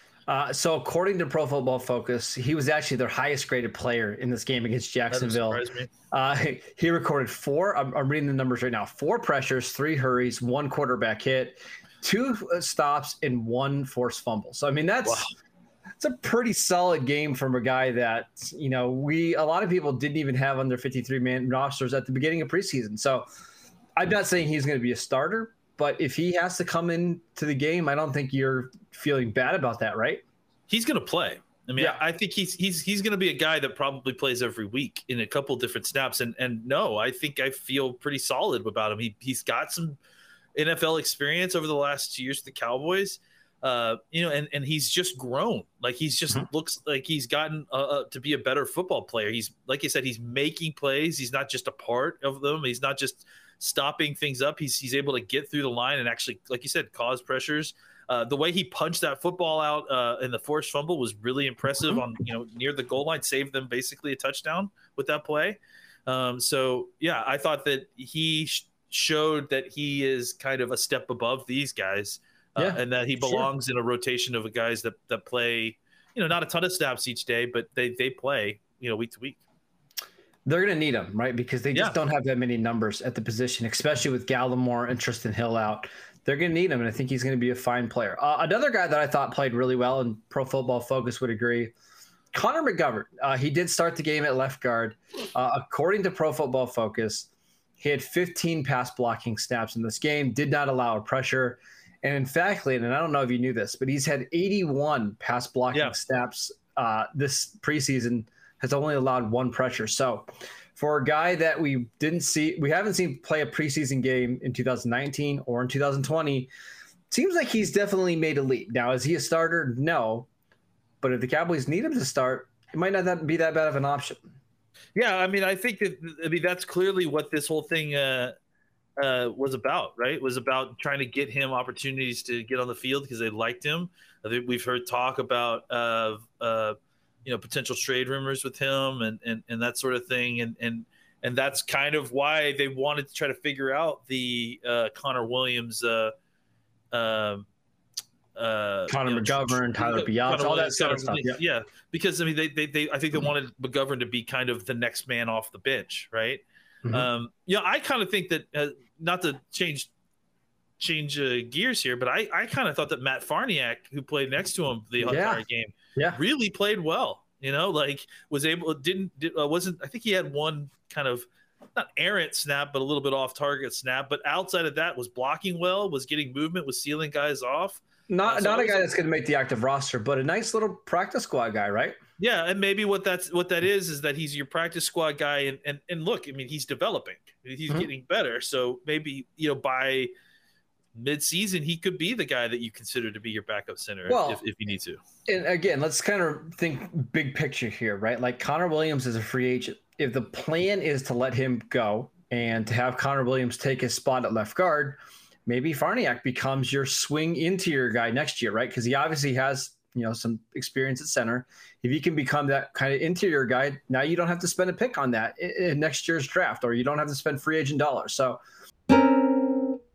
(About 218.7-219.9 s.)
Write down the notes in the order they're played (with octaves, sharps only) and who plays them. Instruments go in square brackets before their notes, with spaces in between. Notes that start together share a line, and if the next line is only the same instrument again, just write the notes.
[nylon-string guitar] C4 C#4 A#4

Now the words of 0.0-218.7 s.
Uh, so according to Pro Football Focus, he was actually their highest graded player in this game against Jacksonville. Uh, he recorded four. I'm, I'm, reading the numbers right now: four pressures, three hurries, one quarterback hit, two stops, and one forced fumble. So I mean that's. Wow. It's a pretty solid game from a guy that you know we a lot of people didn't even have under 53 man rosters at the beginning of preseason. So I'm not saying he's going to be a starter, but if he has to come into the game, I don't think you're feeling bad about that, right? He's going to play. I mean, yeah. I, think he's he's he's going to be a guy that probably plays every week in a couple different snaps. And and no, I think I feel pretty solid about him. He he's got some NFL experience over the last two years with the Cowboys. Uh, you know, and and he's just grown. Like he's just mm-hmm. looks like he's gotten uh, uh, to be a better football player. He's like you said, he's making plays. He's not just a part of them. He's not just stopping things up. He's he's able to get through the line and actually, like you said, cause pressures. Uh, the way he punched that football out uh, in the forced fumble was really impressive. Mm-hmm. On you know near the goal line, saved them basically a touchdown with that play. Um, so yeah, I thought that he sh- showed that he is kind of a step above these guys, yeah, and that he belongs sure. in a rotation of guys that that play you know, not a ton of snaps each day, but they they play, you know, week to week. They're going to need him, right? Because they just Yeah. don't have that many numbers at the position, especially with Gallimore and Trysten Hill out. They're going to need him, and I think he's going to be a fine player. Uh, another guy that I thought played really well, and Pro Football Focus would agree, Connor McGovern. Uh, he did start the game at left guard. Uh, according to Pro Football Focus, he had 15 pass blocking snaps in this game, did not allow a pressure. And in fact, Landon, I don't know if you knew this, but he's had 81 pass blocking Yeah. snaps uh, this preseason, has only allowed one pressure. So for a guy that we didn't see, we haven't seen play a preseason game in 2019 or in 2020, seems like he's definitely made a leap. Now, is he a starter? No. But if the Cowboys need him to start, it might not that be that bad of an option. Yeah, I mean, I think that I mean that's clearly what this whole thing uh, uh, was about, right? It was about trying to get him opportunities to get on the field because they liked him. I think we've heard talk about uh, uh, you know potential trade rumors with him and, and and that sort of thing, and and and that's kind of why they wanted to try to figure out the uh, Connor Williams. Uh, um uh, Connor you know, McGovern, Tyler Biadasz, all that sort of stuff. Yeah. yeah, because I mean, they, they, they, I think they wanted McGovern to be kind of the next man off the bench, right? Mhm. Um, yeah, I kind of think that uh, not to change change uh, gears here, but I, I kind of thought that Matt Farniok, who played next to him the Yeah. entire game, Yeah. really played well. You know, like was able didn't did, uh, wasn't I think he had one kind of not errant snap, but a little bit off target snap. But outside of that, was blocking well, was getting movement, was sealing guys off. Not Uh, so not a guy that's going to make the active roster, but a nice little practice squad guy, right? Yeah, and maybe what that's what that is is that he's your practice squad guy, and and, and look, I mean, he's developing, he's Mhm. getting better. So maybe you know by mid-season he could be the guy that you consider to be your backup center Well- if, if you need to. And again, let's kind of think big picture here, right? Like Connor Williams is a free agent. If the plan is to let him go and to have Connor Williams take his spot at left guard, maybe Farniok becomes your swing interior guy next year, right? Because he obviously has you know some experience at center. If he can become that kind of interior guy, now you don't have to spend a pick on that in, in next year's draft, or you don't have to spend free agent dollars. So